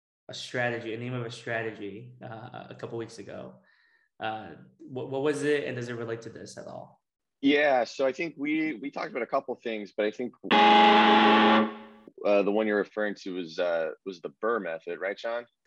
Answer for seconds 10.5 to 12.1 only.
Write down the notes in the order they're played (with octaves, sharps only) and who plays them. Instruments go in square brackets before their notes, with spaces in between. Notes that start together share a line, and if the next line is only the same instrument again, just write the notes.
[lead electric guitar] A2 G#4